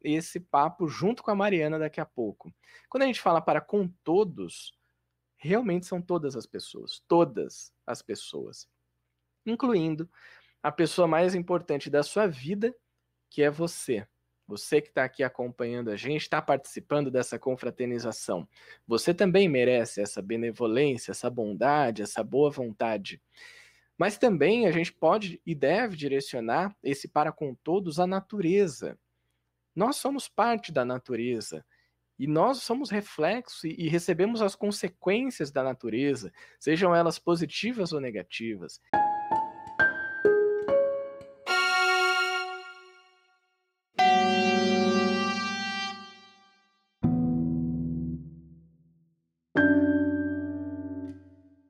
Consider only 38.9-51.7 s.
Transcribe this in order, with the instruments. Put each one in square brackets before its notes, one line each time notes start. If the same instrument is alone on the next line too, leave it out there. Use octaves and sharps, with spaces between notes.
[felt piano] G#5
A5
G6
G#4
C#5
[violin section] F#4 F6
[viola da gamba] G#2 G3 A#3 [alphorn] F#3 [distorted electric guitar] G4 [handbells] F#5
[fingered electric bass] D2 A2 E3 B3
[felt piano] F#2 D4 G6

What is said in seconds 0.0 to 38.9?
esse papo junto com a Mariana daqui a pouco. Quando a gente fala para com todos, realmente são todas as pessoas, todas as pessoas, incluindo a pessoa mais importante da sua vida, que é você. Você que está aqui acompanhando a gente, está participando dessa confraternização. Você também merece essa benevolência, essa bondade, essa boa vontade. Mas também a gente pode e deve direcionar esse para com todos à natureza. Nós somos parte da natureza. E nós somos reflexo e, recebemos as consequências da natureza, sejam elas positivas ou negativas.